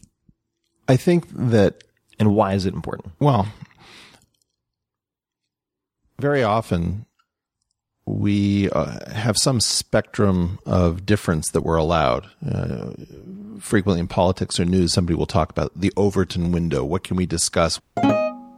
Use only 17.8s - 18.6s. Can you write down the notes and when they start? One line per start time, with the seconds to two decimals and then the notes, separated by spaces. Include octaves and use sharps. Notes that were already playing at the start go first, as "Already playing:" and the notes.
17.97 F5
18.03 C#4
18.09 D#5